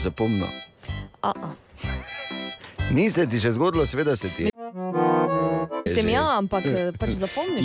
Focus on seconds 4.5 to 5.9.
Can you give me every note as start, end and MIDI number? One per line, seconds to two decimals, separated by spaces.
4.56 4.68 58
4.73 4.90 54
4.92 5.25 51
4.92 5.25 53
4.92 5.25 59
4.92 5.25 65
5.27 5.63 39
5.27 5.63 52
5.27 5.63 73
5.71 5.79 60
5.71 5.79 64
5.71 5.79 69
5.71 5.79 74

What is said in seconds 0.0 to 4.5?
zapomnil. A -a. Ni se ti še zgodilo, seveda se ti je.